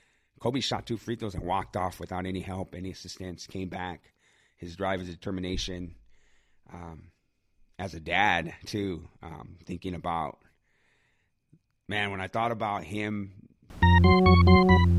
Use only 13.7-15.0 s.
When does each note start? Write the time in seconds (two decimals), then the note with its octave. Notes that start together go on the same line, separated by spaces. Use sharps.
13.82 F2 A#5
14.04 F#3 C6
14.26 F2 C#6
14.47 F#3 C6
14.69 F2 B5